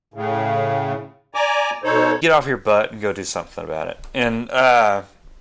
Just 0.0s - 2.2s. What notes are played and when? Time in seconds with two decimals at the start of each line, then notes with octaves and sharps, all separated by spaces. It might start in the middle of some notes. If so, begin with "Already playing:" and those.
0.14 A2 C#3
1.35 D5 G#5 A#5 D6
1.84 B2 D#4 A4 C5 C#5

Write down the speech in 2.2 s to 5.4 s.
get off your butt and go do something about it. And uh,